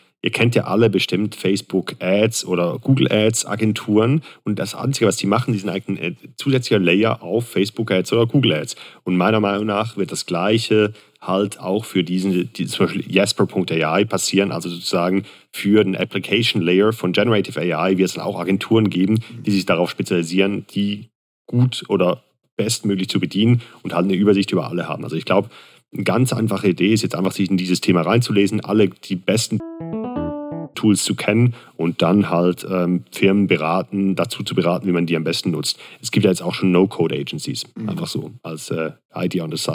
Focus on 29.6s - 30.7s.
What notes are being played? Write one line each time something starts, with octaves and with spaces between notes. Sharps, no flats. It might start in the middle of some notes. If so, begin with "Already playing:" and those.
Already playing: E4
E3
A3
B3
E2 D4
E3